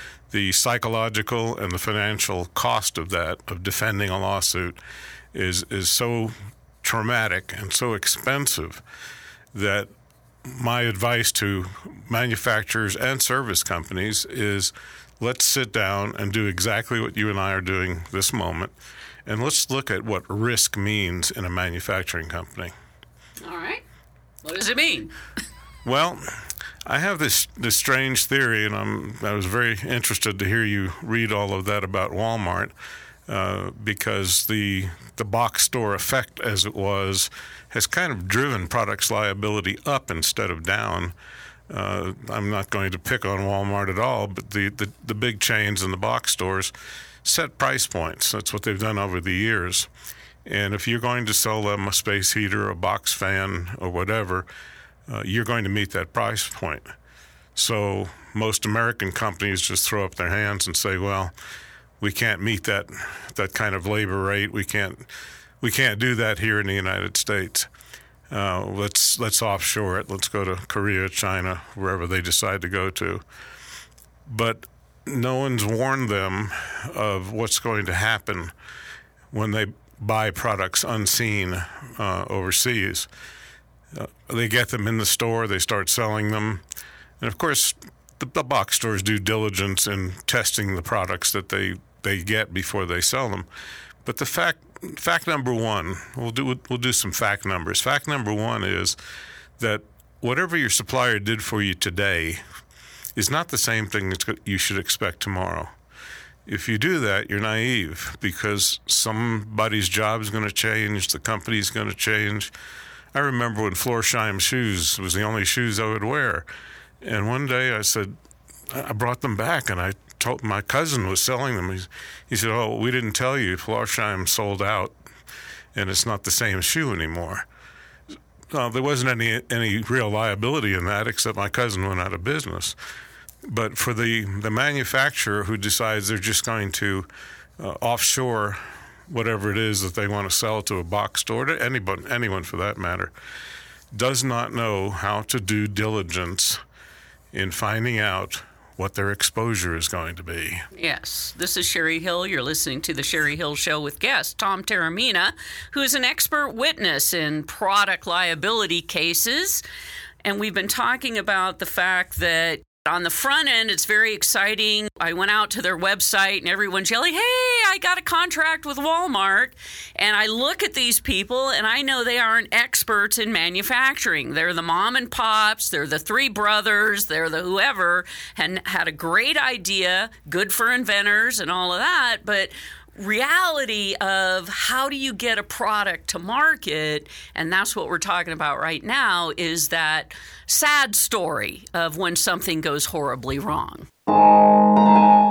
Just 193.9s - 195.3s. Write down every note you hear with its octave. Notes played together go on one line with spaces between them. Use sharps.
G#2 D#3 G#3 A5
A#5
A5
G#5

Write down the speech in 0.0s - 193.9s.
The psychological and the financial cost of that, of defending a lawsuit, is, is so traumatic and so expensive that my advice to manufacturers and service companies is let's sit down and do exactly what you and I are doing this moment. And let's look at what risk means in a manufacturing company. All right. What does it mean? Well, I have this this strange theory, and I'm I was very interested to hear you read all of that about Walmart. Uh, because the the box store effect, as it was, has kind of driven products liability up instead of down. Uh, I'm not going to pick on Walmart at all, but the, the, the big chains and the box stores set price points. That's what they've done over the years. And if you're going to sell them a space heater, a box fan, or whatever, uh, you're going to meet that price point. So most American companies just throw up their hands and say, "Well, we can't meet that that kind of labor rate. We can't we can't do that here in the United States. Uh, let's let's offshore it. Let's go to Korea, China, wherever they decide to go to." But no one's warned them of what's going to happen when they buy products unseen uh, overseas. Uh, they get them in the store, they start selling them, and of course, the, the box stores do diligence in testing the products that they they get before they sell them. But the fact fact number one, we'll do we'll do some fact numbers. Fact number one is that whatever your supplier did for you today is not the same thing that you should expect tomorrow. If you do that, you're naive because somebody's job is going to change, the company's going to change. I remember when Florsheim shoes was the only shoes I would wear. And one day I said, I brought them back and I told my cousin was selling them. He, he said, "Oh, we didn't tell you. Florsheim sold out, and it's not the same shoe anymore." There wasn't any any real liability in that, except my cousin went out of business. But for the the manufacturer who decides they're just going to uh, offshore whatever it is that they want to sell to a box store, to anyone anyone for that matter, does not know how to do diligence in finding out what their exposure is going to be. Yes. This is Sherry Hill. You're listening to The Sherry Hill Show with guest Tom Taormina, who is an expert witness in product liability cases. And we've been talking about the fact that on the front end, it's very exciting. I went out to their website and everyone's yelling, Hey, I got a contract with Walmart. And I look at these people and I know they aren't experts in manufacturing. They're the mom and pops, they're the three brothers, they're the whoever, and had a great idea, good for inventors and all of that. But reality of how do you get a product to market and that's what we're talking about right now is that sad story of when something goes horribly wrong.